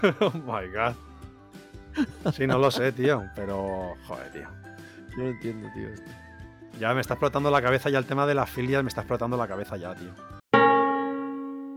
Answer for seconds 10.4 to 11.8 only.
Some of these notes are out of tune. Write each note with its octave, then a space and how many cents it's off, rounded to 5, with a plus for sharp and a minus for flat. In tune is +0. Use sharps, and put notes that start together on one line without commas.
C#4 -15 A#4 +0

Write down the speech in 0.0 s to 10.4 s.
oh my god. Sí, no lo sé, tío, pero joder, tío. Yo no entiendo, tío. esto. Ya me está explotando la cabeza ya el tema de las filias, me está explotando la cabeza ya, tío.